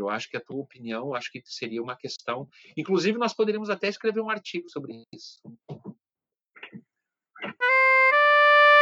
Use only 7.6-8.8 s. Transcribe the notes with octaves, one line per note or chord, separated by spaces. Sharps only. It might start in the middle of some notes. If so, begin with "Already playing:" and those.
B4
C5
D5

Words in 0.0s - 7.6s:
Eu acho que a tua opinião, acho que seria uma questão. Inclusive, nós poderíamos até escrever um artigo sobre isso.